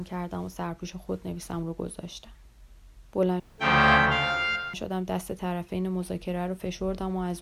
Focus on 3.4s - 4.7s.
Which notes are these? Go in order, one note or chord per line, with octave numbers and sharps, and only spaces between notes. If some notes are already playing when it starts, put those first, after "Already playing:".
D2 C#3 F3 A3 G5
F5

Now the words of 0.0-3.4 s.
کردم و سرپوش خود نویسم رو گذاشتم. بلند